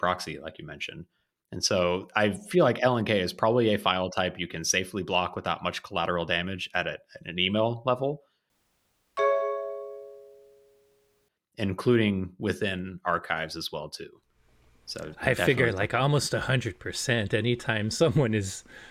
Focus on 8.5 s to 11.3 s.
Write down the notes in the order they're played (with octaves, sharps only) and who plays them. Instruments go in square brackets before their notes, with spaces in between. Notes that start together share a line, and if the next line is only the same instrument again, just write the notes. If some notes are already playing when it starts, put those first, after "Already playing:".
[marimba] G#4 C#5 E5 C#6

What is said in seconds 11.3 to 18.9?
including within archives as well too. So I figure like almost a hundred percent. Anytime someone is